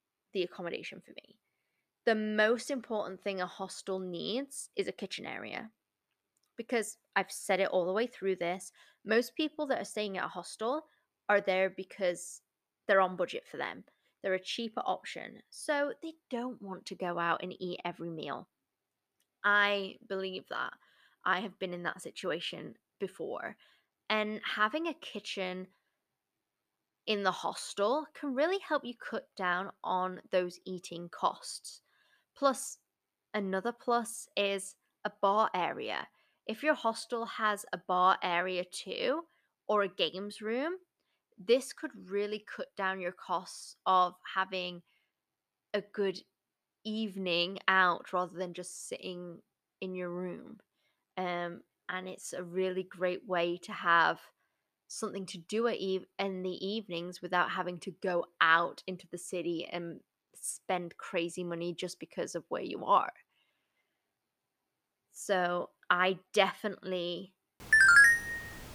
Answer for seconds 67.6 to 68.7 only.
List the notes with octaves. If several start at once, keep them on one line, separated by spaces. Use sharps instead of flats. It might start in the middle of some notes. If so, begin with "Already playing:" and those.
A6
G6
F6
G#6
A#6